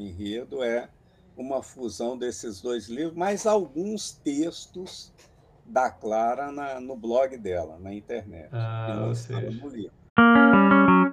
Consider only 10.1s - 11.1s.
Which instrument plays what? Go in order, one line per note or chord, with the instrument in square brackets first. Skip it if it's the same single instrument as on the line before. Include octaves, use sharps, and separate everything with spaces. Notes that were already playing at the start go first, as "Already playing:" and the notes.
[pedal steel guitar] A#3
C#4
G3
C#4
F#3